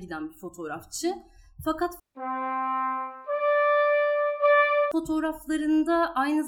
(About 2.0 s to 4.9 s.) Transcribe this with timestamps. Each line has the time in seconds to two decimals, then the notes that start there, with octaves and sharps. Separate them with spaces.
2.17 C4
3.29 D5
4.41 D5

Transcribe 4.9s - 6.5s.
fotoğraflarında aynı